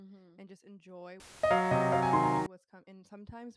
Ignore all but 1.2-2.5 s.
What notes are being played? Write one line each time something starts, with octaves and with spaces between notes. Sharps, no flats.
D#5
F#3 F5
C3 D#5
F#3 F5
G#5
D#3 C6
A#5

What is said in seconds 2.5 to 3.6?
what's come and sometimes